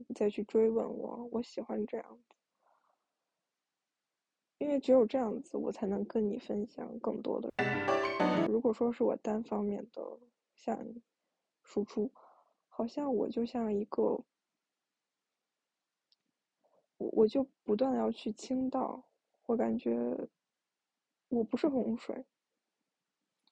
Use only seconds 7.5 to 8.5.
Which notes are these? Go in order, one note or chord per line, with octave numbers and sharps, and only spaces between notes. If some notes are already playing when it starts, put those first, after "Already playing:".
C2 G#3 F#5 A6 B6 E7
G2
E4 G4 C#5 D5
C6 C#7
F#3 B3 D4 D#4
E3 G#3 E4